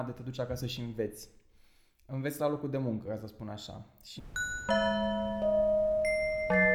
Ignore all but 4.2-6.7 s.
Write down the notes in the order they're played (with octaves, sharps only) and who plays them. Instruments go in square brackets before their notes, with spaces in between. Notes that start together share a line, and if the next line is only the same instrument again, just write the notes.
[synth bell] F#6
G#3 E5
[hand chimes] D#5
[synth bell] C7
[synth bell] F#3 [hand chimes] D#5 A6 C7